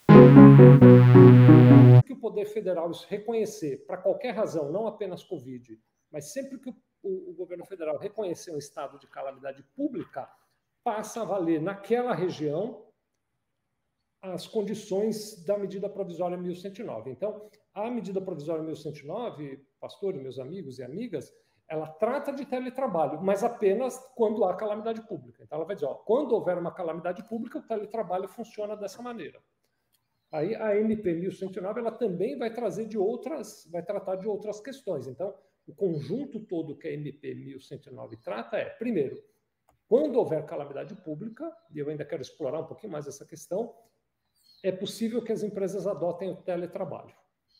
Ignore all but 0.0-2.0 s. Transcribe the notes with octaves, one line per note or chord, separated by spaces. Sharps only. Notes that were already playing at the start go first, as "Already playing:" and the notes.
D#3 G#3
C#3 F#3 B3
G#3 C#4
F#3 B3
B2 F#3 B3
C#3 F#3
D#3
C#3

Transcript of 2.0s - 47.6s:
que o Poder Federal reconhecer, para qualquer razão, não apenas Covid, mas sempre que o, o, o governo federal reconhecer um estado de calamidade pública, passa a valer naquela região as condições da medida provisória 1109. Então, a medida provisória 1109, pastor e meus amigos e amigas, ela trata de teletrabalho, mas apenas quando há calamidade pública. Então, ela vai dizer: ó, quando houver uma calamidade pública, o teletrabalho funciona dessa maneira. Aí a MP 1109 ela também vai trazer de outras, vai tratar de outras questões. Então, o conjunto todo que a MP 1109 trata é, primeiro, quando houver calamidade pública, e eu ainda quero explorar um pouquinho mais essa questão, é possível que as empresas adotem o teletrabalho.